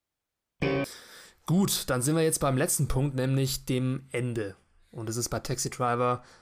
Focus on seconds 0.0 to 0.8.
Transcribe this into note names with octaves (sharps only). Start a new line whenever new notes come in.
C2 C#3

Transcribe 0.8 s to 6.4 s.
Gut, dann sind wir jetzt beim letzten Punkt, nämlich dem Ende. Und es ist bei Taxi Driver